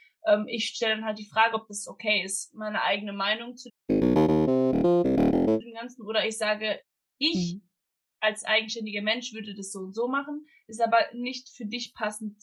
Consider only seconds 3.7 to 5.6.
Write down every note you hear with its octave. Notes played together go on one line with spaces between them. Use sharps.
G#1
B1
D#2
D#2
C3
D#1
F3
C2
D#1
F1
A2